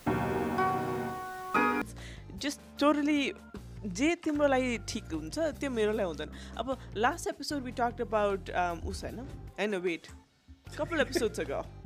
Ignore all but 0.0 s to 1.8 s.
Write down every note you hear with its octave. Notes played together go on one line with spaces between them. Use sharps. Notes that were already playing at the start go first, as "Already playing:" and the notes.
F#1 D#2 B2
F#4
G2 B3 G#4 A#4 D#6